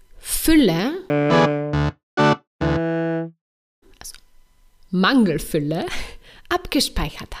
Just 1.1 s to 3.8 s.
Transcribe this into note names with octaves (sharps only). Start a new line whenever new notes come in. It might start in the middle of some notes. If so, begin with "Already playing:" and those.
Already playing: D3
E3 B3 D4 G#4
D2
D3 A3 D4 F#4
D2 E3